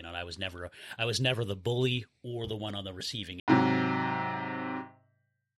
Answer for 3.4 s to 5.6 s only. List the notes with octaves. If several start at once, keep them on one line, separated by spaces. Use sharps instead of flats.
G#2 C3 F#3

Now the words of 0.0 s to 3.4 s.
know, and I was never, I was never the bully or the one on the receiving